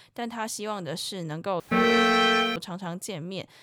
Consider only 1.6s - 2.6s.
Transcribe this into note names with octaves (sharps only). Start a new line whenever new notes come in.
F#3 A3 A#3 G5